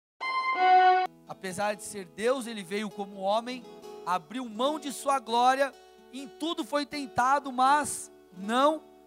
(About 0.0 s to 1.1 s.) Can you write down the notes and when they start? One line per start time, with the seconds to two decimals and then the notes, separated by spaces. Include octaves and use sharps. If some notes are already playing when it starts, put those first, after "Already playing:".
0.21 C6
0.56 F#4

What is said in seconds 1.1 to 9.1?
apesar de ser Deus, ele veio como homem, abriu mão de sua glória, em tudo foi tentado, mas não